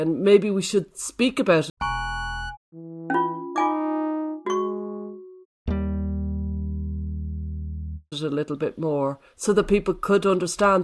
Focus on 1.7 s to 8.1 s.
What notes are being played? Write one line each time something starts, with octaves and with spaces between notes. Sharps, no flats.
E1 G#5 A#5 C#6 F#6
E3
C#4 F4
D#4 F4 G#5 D6
G#3 F#4 C#6
D#2 G3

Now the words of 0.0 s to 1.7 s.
And maybe we should speak about